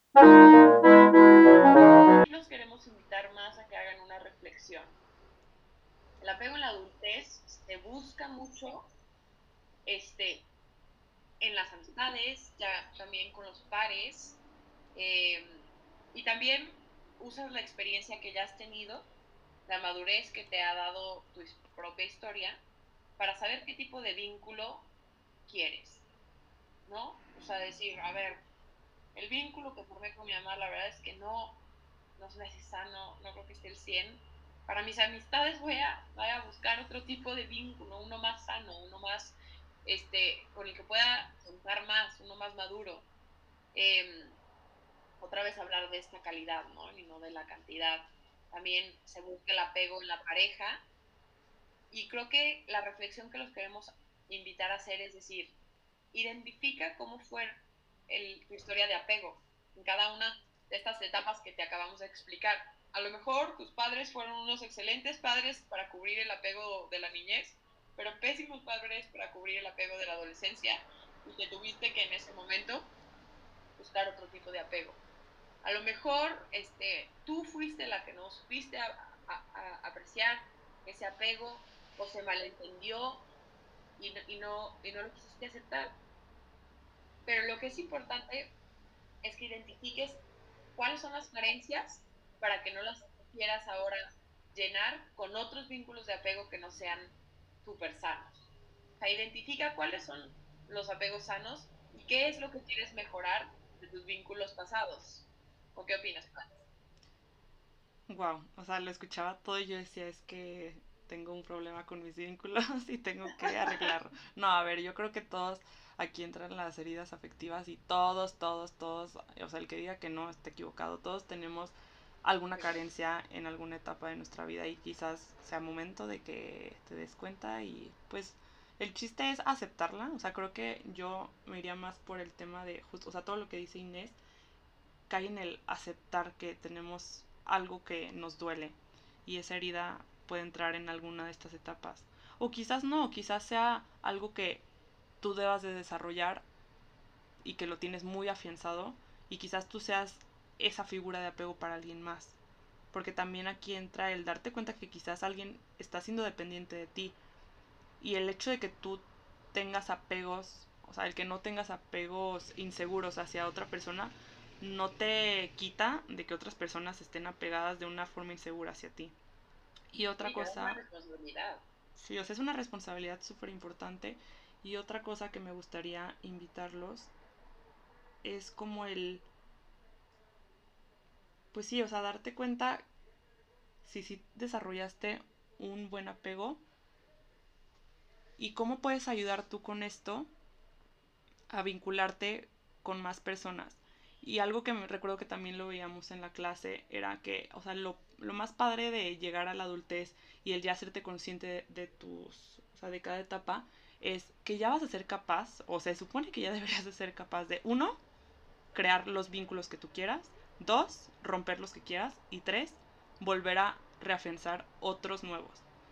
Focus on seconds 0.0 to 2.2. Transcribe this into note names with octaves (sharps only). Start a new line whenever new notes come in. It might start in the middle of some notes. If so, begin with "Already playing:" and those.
C#4
A#2 G#3 D#4
A#2 G#3
B2 G#3 E4
B2 G#3 E4
B2 F#3
C#4
C#3 E3 G#3 D#4
B2 F#3